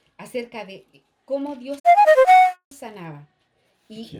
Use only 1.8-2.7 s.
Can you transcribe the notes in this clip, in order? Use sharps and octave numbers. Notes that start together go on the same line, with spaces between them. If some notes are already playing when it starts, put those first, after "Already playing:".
F5
G#5
D#5
C5
F#5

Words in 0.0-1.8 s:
acerca de cómo Dios